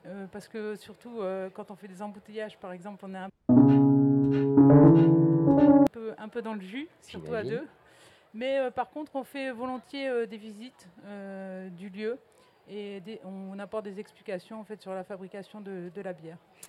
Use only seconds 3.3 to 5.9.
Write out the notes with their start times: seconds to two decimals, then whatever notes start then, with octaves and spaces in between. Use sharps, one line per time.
3.49 B2
3.56 C#3
4.57 C#3
4.70 D3
4.83 E3
5.47 C#4
5.57 D4
5.67 C#4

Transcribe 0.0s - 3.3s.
Euh, parce que surtout euh, quand on fait des embouteillages, par exemple, on est un